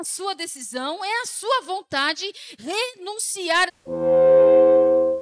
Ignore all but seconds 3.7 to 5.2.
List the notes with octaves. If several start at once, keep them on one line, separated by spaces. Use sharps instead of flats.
E2 C5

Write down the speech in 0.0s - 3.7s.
sua decisão, é a sua vontade renunciar